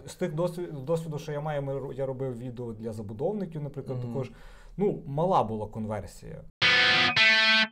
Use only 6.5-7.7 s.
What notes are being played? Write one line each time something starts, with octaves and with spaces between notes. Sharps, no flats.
F3 B3
A3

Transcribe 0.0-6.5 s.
З тих досвід, досвіду, що я маю, я робив відео для забудовників, наприклад, Мгм. також. Ну, мала була конверсія.